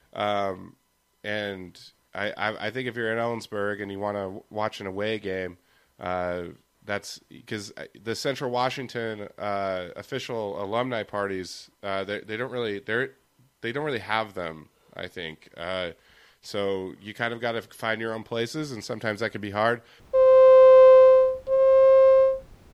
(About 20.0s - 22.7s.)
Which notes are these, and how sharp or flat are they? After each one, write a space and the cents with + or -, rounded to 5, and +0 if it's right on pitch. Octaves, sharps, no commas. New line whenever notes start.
C5 -10
C5 +25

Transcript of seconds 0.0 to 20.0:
Um, and I, I I think if you're in Ellensburg and you want to watch an away game, uh, that's because the Central Washington uh, official alumni parties uh, they they don't really they they don't really have them. I think uh, so. You kind of got to find your own places, and sometimes that can be hard.